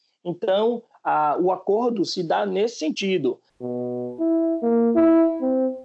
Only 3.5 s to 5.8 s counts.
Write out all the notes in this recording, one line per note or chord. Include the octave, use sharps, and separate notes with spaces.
B2
E4
A#3
E4
C4